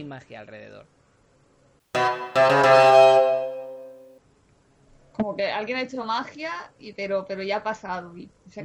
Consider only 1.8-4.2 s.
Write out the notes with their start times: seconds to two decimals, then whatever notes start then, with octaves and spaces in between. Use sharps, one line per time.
1.95 B2
2.35 C3
2.50 C#3
2.63 C3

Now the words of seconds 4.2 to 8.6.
Como que alguien ha hecho magia, y pero, pero ya ha pasado y se ha